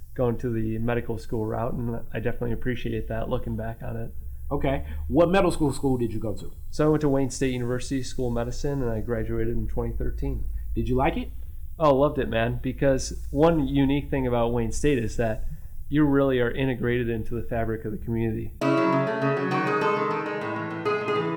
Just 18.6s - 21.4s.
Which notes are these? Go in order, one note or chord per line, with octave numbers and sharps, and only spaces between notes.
C#3 E4
F#3
C#3
A3
C#3
F#3
D#3 F#4
G#3 G#4
G#3 A4
D#3
D#3
G#3
A2
E3
A2
G#3 G#4
A2
G#4
E3